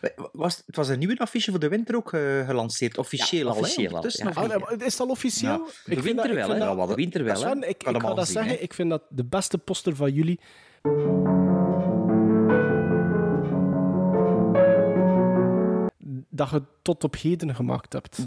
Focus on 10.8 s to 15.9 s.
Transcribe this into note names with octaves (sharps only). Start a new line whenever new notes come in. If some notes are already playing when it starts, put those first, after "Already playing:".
D3 A4
F#2
F#2
F3
F#3
A2
A2
A3
D3 B4
F2
F2
G#3
D3
F#2
F#2
F#3
F3 A4
A2
A2 C#5
G#3
F#3
B2
B2
A3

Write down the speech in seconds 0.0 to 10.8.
Was, het was een nieuwe affiche voor de winter ook eh, gelanceerd, officieel Ja, al. hè? officieel al, Ah, is dat al officieel? De vind winter wel, hè? De winter wel, ik, ik Kan dat zeggen, ik vind dat de beste poster van jullie